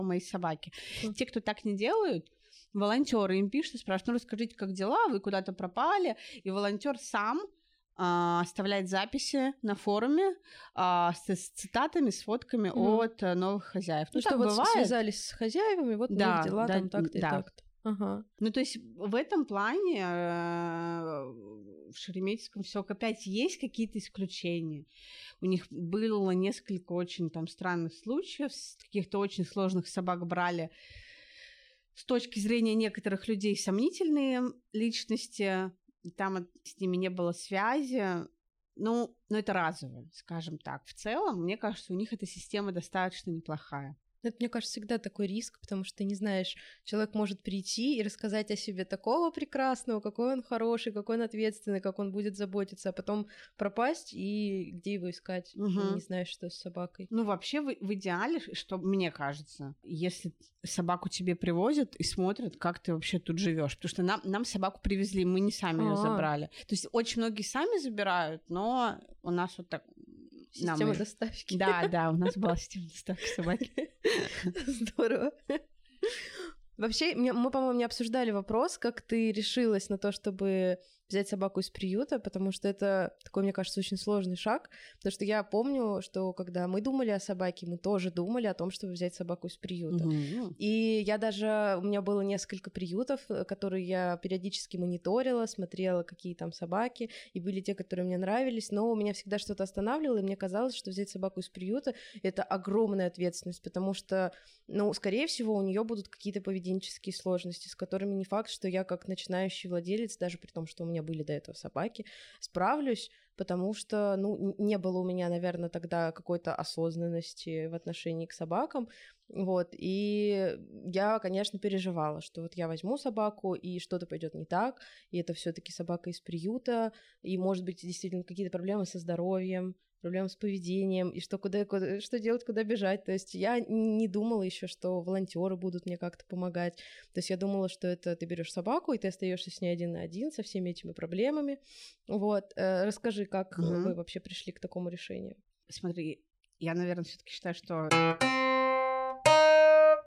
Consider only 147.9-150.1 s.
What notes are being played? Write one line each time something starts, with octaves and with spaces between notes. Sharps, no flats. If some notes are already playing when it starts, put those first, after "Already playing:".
E3
C4
D#4